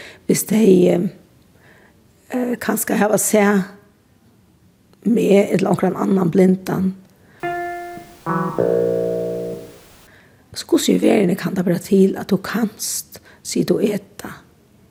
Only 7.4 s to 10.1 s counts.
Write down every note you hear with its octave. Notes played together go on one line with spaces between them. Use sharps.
F4 F5
E3 F#3
A#1